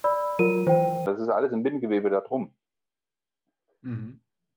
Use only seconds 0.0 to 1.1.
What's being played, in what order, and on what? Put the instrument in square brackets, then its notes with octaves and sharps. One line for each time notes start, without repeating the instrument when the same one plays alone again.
[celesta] D5 B5 E6
[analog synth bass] F#3 [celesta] F4 A#4 D#7
[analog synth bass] E3 [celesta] C5 G5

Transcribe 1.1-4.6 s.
das ist alles im Bindegewebe da drum. Mhm.